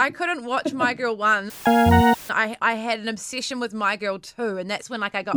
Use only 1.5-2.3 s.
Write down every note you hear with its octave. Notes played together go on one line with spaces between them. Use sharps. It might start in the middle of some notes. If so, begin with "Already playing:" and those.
A#3 F5 G#5
F2
F#5 A#5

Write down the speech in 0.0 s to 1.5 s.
I couldn't watch My Girl one.